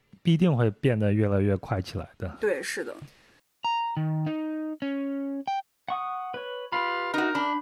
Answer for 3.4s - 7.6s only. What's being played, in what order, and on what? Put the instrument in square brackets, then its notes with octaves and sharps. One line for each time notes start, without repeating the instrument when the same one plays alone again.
[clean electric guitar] A#5
D#3
D#4
C#4
G5
[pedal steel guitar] F#5 C#6 D#6
B4 C#5
[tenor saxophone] F4 [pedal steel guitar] G4 B4 B5
[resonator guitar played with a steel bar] D#4 F#4 [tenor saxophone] A#4
[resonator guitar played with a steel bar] D4 [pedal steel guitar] B5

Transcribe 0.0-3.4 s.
必定会变得越来越快起来的。对，是的。